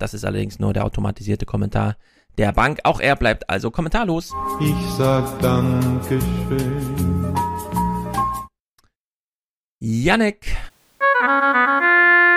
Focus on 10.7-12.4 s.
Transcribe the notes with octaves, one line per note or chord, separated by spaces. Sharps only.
C#5
B4
B3
C#4
C#4
B3
C#4
F4